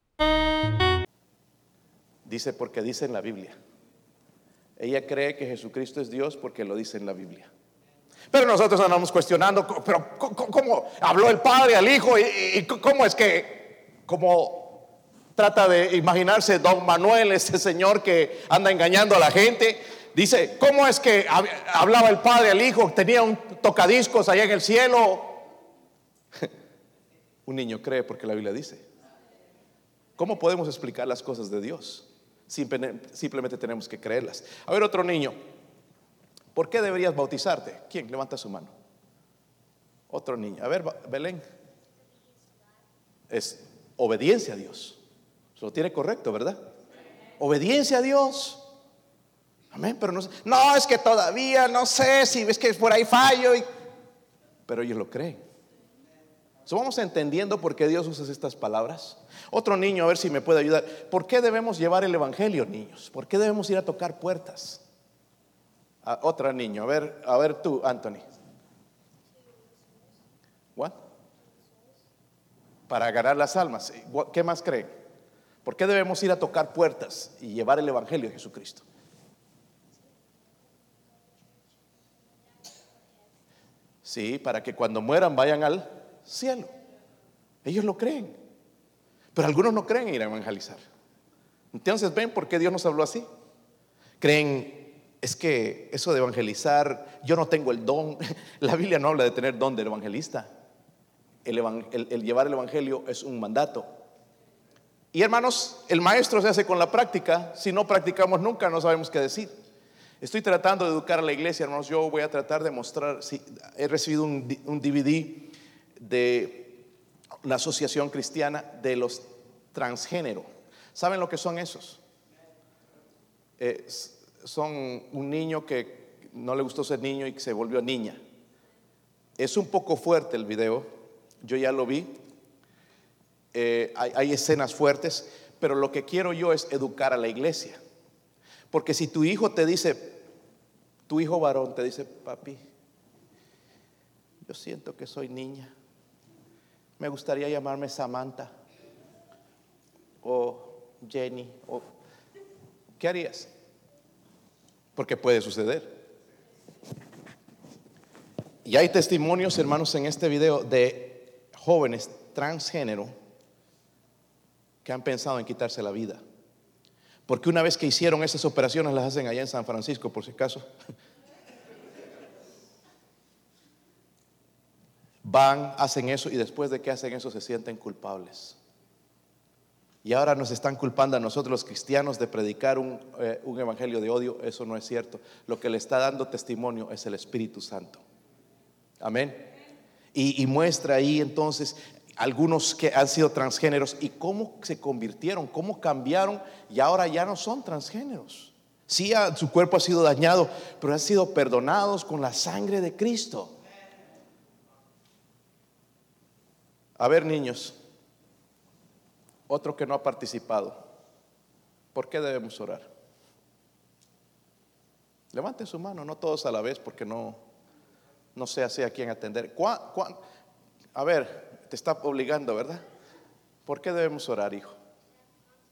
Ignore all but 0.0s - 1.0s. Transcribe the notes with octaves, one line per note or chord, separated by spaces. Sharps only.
D1 D#4
A2
F2 F#4